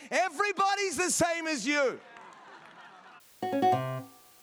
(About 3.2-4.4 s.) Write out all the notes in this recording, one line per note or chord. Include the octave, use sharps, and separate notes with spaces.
F#4
C#4
F#4
C3